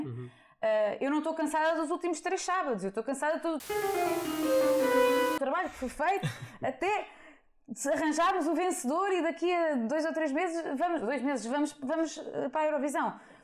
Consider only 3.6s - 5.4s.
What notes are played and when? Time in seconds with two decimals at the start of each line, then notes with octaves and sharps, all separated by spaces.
3.70 G#4
3.82 G4
3.94 F4
4.06 E4
4.25 D#4
4.43 D#4 C5
4.61 D4
4.80 C4 B4
4.91 C4
5.05 C#4
5.17 D#4